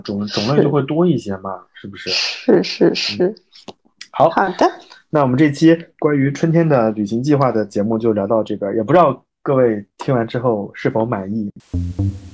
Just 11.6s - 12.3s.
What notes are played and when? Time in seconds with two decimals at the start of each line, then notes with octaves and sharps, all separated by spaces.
11.74 F2
11.99 G2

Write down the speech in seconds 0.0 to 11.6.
种种类就会多一些嘛？是不是？是是是。好好的，那我们这期关于春天的旅行计划的节目就聊到这边，也不知道各位听完之后是否满意。